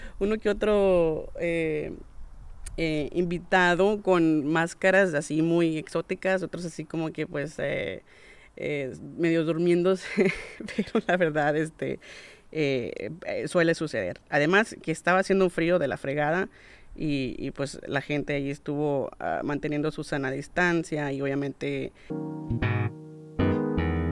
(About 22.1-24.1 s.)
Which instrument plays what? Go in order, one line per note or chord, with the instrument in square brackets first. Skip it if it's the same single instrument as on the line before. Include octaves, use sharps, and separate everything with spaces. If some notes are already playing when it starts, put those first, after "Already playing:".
Already playing: [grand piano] D#3 F#3 A#3 C#4
[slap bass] A#2
G#2 B2
[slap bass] F#2 [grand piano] D#3 G#3 B3
[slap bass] E2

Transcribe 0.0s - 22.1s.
uno que otro eh, eh, invitado con máscaras así muy exóticas, otros así como que pues eh, medio durmiéndose, pero la verdad este suele suceder. Además que estaba haciendo un frío de la fregada y, pues la gente ahí estuvo ah, manteniendo su sana distancia y obviamente